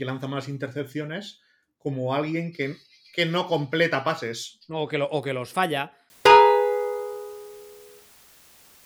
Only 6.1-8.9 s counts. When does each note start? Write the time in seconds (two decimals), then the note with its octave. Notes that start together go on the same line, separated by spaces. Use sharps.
6.25 G#4 B4 A#5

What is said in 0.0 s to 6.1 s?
que lanza más intercepciones como alguien que, que no completa pases. o que, o que los falla.